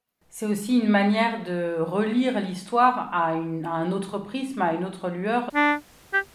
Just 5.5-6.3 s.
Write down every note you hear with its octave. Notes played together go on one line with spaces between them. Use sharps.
D4
G4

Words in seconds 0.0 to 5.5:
C'est aussi une manière de relire l'histoire à, un autre prisme, à une autre lueur